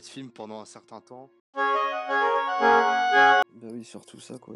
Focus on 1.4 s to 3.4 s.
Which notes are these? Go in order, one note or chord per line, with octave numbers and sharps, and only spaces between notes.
C#4 G#4 C#5
D#5
F#5
C#4 G#4 C#5
A#4
C#5
F#5
A#3 C#4 G#4
C#4 G#4